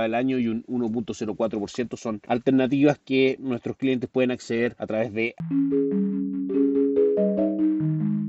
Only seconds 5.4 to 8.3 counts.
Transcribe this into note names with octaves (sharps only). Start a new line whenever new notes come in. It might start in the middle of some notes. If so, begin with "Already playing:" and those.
Already playing: E3
C#4
C#4 G#4
G3
C#4
C#4
G4
C#4 G#4
C#4 G#4
E4 G#4 B4
G3 B4 D#5
D#4 C#5 E5
D#4
D#3
G#3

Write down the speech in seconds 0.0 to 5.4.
del año y un 1.04% son alternativas que nuestros clientes pueden acceder a través de